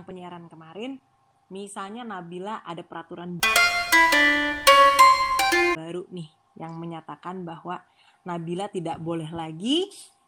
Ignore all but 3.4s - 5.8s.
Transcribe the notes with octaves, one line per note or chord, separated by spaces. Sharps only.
A3
F5
E4
D4
C#4
C6
G5
F4